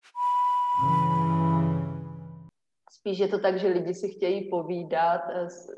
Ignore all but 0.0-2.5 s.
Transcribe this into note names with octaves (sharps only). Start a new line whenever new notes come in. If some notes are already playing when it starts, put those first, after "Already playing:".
B5
G2 C#3 E3